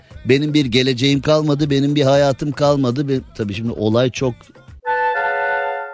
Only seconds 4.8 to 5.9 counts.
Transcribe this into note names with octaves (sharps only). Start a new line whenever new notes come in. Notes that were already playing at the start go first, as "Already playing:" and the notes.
B4 A5
G#4 B4 C#5 F5 F#5 A5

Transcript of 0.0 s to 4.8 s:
Benim bir geleceğim kalmadı, benim bir hayatım kalmadı. Ben, tabii şimdi olay çok